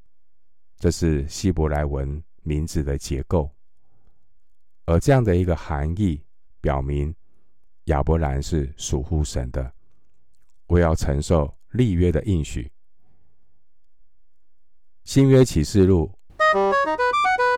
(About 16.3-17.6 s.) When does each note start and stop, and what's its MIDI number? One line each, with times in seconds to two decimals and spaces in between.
16.40 16.52 75
16.54 16.71 55
16.72 16.84 73
16.86 16.94 63
16.99 17.10 71
17.13 17.24 86
17.25 17.35 78
17.39 17.55 71